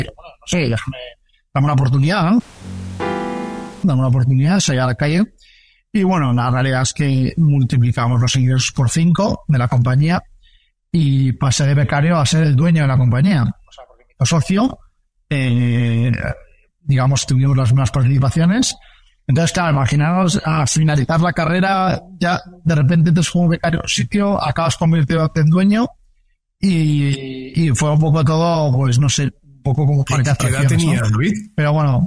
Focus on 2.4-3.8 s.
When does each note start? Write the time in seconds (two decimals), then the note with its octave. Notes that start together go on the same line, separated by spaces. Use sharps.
2.58 F#1
3.00 E3 G3 A3 B3 F4 G4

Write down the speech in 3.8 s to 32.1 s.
Dame una oportunidad, salir a la calle. Y bueno, la realidad es que multiplicamos los ingresos por cinco de la compañía y pasé de becario a ser el dueño de la compañía. Socio, eh, digamos, tuvimos las mismas participaciones. Entonces, claro, imaginaos a finalizar la carrera, ya de repente te como becario sitio, acabas convirtiéndote en dueño y, y, fue un poco todo, pues no sé, un poco como ¿Qué, ¿Qué edad tenía, ¿no? Luis? Pero bueno.